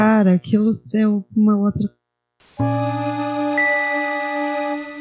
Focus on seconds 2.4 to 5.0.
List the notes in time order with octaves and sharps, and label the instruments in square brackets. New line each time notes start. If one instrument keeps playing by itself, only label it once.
[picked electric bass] A#2 C#4 [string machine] D4 D#6 [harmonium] D5 G#5
[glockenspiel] B6